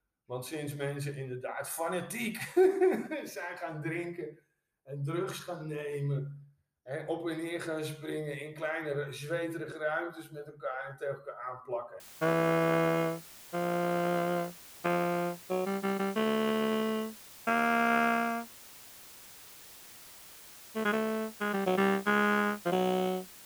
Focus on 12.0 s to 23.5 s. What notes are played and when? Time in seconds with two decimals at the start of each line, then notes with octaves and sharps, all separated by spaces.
12.22 E3
13.54 F3
14.85 F3
15.50 F#3
15.66 G3
15.83 G3
15.99 G3
16.16 A3
17.48 A#3
20.76 A3
20.85 G#3
20.93 A3
21.41 G#3
21.54 G3
21.66 F#3
21.77 G3
22.06 G#3
22.66 F3
22.72 F#3